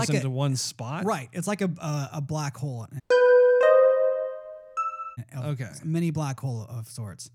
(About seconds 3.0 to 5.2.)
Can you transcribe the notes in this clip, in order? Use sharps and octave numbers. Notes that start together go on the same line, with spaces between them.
B4 G6
C5 D#5
E6